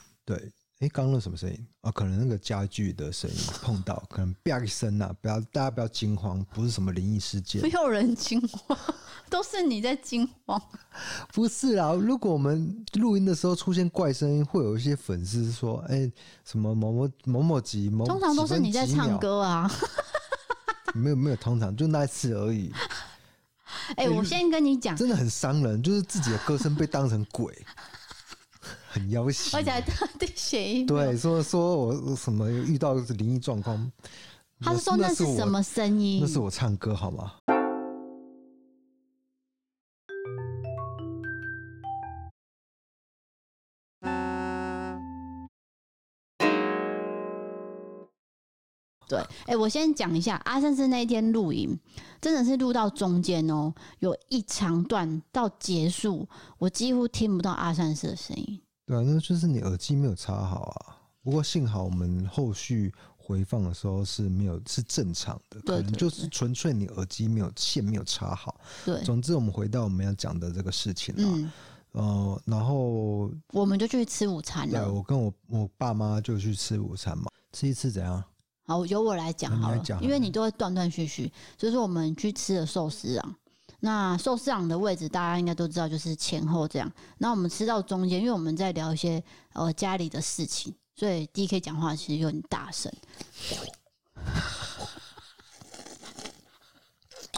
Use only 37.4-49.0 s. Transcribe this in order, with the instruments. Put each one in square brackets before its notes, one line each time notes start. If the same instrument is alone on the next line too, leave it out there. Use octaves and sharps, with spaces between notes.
[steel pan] C4 D#4 F#4 A4 F5 G5
[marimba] G4
B2
F#2
E5
C#6
E4
G6
G6
G5
E2
[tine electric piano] E2 C4 A5 [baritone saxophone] F#3
[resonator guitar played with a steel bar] F#3 G#3 A#3 D#4